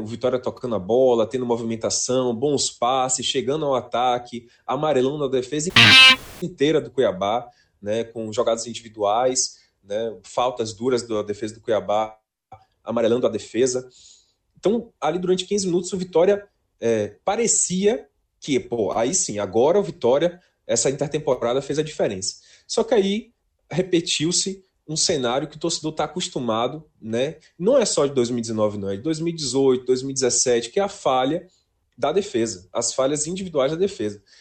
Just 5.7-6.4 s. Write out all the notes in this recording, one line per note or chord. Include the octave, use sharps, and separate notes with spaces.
A#2
G#2
C4